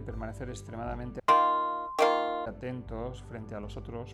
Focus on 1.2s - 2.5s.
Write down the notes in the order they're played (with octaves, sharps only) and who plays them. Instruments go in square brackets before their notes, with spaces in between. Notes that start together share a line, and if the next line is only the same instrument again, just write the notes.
[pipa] D#3 A#3 F4 [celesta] C6
[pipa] D#3 A#3 F4